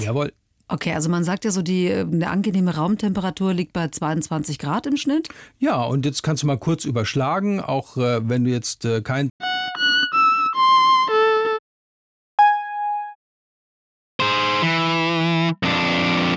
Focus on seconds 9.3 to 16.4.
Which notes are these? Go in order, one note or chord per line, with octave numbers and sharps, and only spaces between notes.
F#5
F#6
E6
C6
A4
G#5
G#4 C5
E3
F2 D4